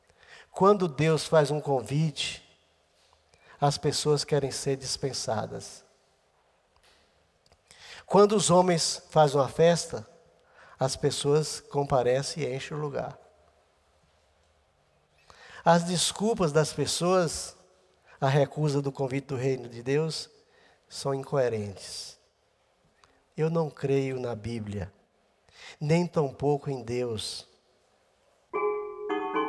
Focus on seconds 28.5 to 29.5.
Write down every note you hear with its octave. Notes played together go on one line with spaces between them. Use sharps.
F#4 G#4 G#5
D#4 G4 F#5 A5 C#6 D#6
C#4 D#4 A4 G#5 C6 C#6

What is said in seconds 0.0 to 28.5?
Quando Deus faz um convite, as pessoas querem ser dispensadas. Quando os homens fazem uma festa, as pessoas comparecem e enchem o lugar. As desculpas das pessoas, a recusa do convite do reino de Deus, são incoerentes. Eu não creio na Bíblia, nem tampouco em Deus.